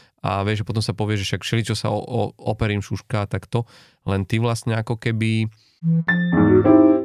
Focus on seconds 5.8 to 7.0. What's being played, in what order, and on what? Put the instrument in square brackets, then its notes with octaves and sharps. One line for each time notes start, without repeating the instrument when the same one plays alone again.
[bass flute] E3
[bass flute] F3 [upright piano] A6
[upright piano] E2 G#2
[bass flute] F#4
[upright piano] C4 E4 G4 [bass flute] D#4